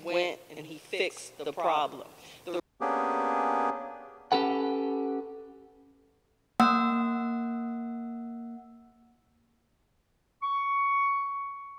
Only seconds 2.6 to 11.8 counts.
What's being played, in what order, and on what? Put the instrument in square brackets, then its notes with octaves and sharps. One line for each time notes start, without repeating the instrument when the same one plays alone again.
[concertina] A#3 B3 C#4 D4 G4 G#4
[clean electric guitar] C#4 G4 A4 B4 F#5
[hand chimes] A#3 F#5 E6
[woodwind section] C#6